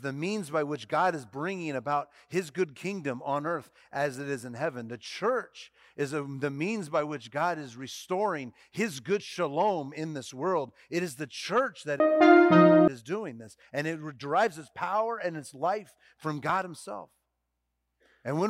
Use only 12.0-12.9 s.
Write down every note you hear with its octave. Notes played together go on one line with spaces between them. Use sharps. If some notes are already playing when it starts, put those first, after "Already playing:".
Already playing: D#4 D#5
D#4 F4 F5
F3 D#4 D#5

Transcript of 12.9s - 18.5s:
is doing this, and it derives its power and its life from God himself. And when